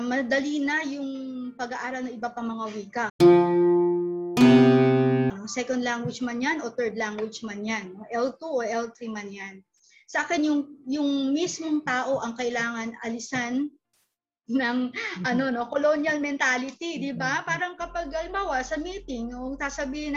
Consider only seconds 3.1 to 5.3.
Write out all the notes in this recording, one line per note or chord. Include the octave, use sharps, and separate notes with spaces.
F3
C3 B3